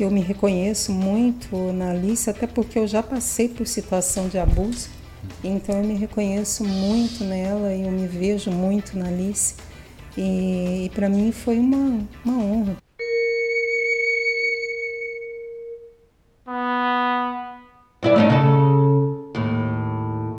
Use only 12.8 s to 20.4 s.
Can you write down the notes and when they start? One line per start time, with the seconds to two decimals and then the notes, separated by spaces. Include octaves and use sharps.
12.99 A#4 C#7
16.48 B3
18.03 G2 E4 D5
18.16 A3 C#4 D#4
18.30 C#3 A4
19.35 D#2 A2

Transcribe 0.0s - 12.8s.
eu me reconheço muito na Alice, até porque eu já passei por situação de abuso. Então eu me reconheço muito nela e eu me vejo muito na Alice. E, e para mim foi uma, uma honra